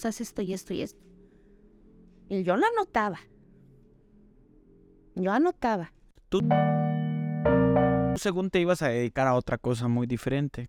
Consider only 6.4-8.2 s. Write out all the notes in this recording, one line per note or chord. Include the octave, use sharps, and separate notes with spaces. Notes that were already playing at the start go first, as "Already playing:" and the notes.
Already playing: D#3 G3 A#3
D5 F#5
D2 C3 F#3 C4 A#4 D5
D5 F#5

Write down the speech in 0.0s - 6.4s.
haz esto y esto y esto. Y yo lo anotaba. Yo anotaba. Tú